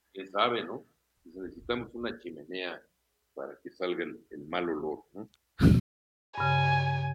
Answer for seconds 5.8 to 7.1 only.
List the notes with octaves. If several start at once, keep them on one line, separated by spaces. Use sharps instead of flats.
G2 C#3 G#5